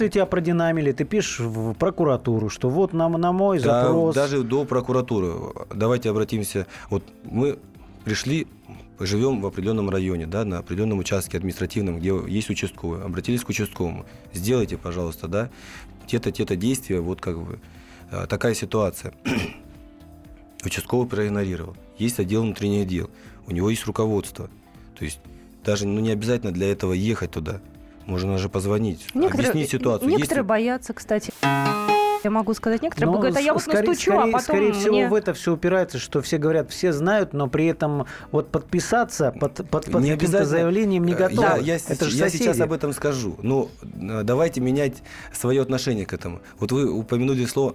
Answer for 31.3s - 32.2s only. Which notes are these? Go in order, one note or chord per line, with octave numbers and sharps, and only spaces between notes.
C#3
G#3
G#4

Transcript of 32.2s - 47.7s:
я могу сказать. Некоторые Но говорят, а я вот скорее, настучу, скорее, а потом скорее всего, мне... в это все упирается, что все говорят, все знают, но при этом вот подписаться под, под, под Не каким-то обязательно. заявлением не готовы. Я, я, это же я сейчас об этом скажу. Ну, э, давайте менять свое отношение к этому. Вот вы упомянули слово